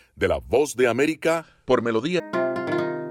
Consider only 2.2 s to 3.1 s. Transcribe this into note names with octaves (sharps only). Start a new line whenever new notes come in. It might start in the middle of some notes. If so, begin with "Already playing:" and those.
Already playing: G#3 D#4
C3 F4
F4
D#3 F4
D#4